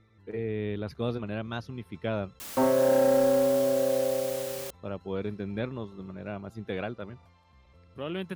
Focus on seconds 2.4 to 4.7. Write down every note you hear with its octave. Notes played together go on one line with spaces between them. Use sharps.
C3 C#5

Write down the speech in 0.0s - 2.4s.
eh, las cosas de manera más unificada